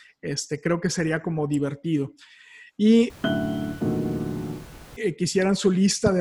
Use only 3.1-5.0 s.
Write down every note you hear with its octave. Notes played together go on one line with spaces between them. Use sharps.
F#2 A2 D3 E5 F#6 G7
E2 A#2 D3 D#3 F#3 A3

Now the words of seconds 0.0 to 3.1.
Este, creo que sería como divertido. Y